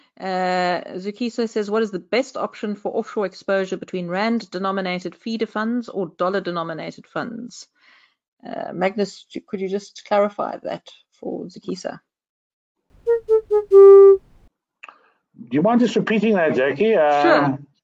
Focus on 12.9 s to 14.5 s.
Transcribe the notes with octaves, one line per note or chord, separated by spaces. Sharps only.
A#4
A4
G#4
G4